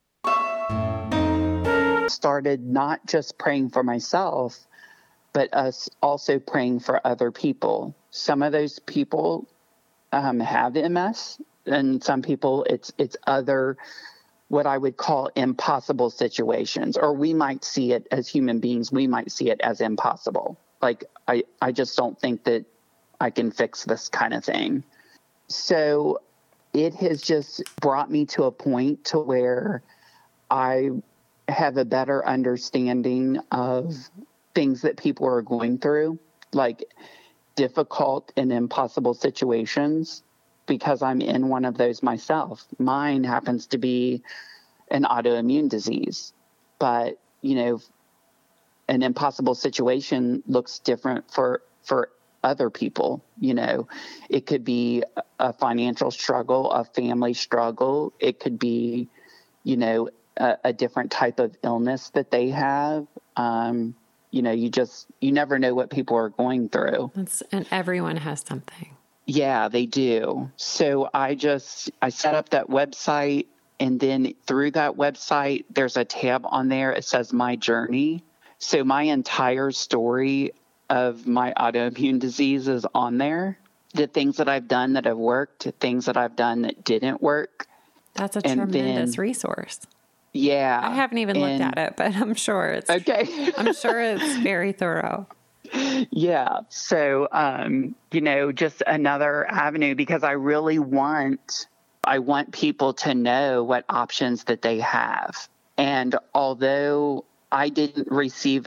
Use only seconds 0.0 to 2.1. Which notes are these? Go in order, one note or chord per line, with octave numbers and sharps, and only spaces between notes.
E5 C#6
F#2 A2
F2 C4 D#4
C#4 A4 A#4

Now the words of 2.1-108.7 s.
started not just praying for myself, but us also praying for other people. Some of those people um, have MS, and some people it's it's other what I would call impossible situations, or we might see it as human beings, we might see it as impossible. Like I, I just don't think that I can fix this kind of thing. So it has just brought me to a point to where I have a better understanding of things that people are going through, like difficult and impossible situations, because I'm in one of those myself. Mine happens to be an autoimmune disease, but you know, an impossible situation looks different for for other people. You know, it could be a financial struggle, a family struggle. It could be, you know, a, a different type of illness that they have. Um, you know, you just, you never know what people are going through. That's, and everyone has something. Yeah, they do. So I just, I set up that website and then through that website, there's a tab on there. It says my journey. So my entire story of my autoimmune disease is on there. The things that I've done that have worked, things that I've done that didn't work. That's a and tremendous then, resource. Yeah. I haven't even and, looked at it, but I'm sure it's okay. I'm sure it's very thorough. Yeah. So, um, you know, just another avenue because I really want I want people to know what options that they have. And although I didn't receive